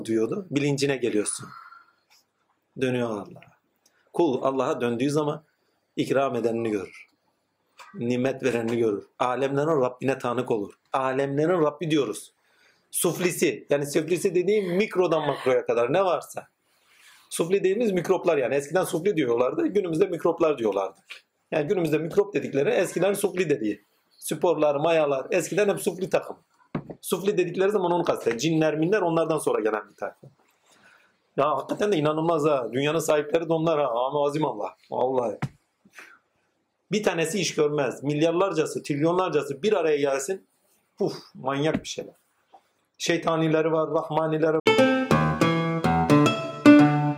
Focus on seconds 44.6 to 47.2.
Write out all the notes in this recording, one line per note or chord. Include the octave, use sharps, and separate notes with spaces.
A4
C4
D#2
E3
E2
D3
E5
D4
D3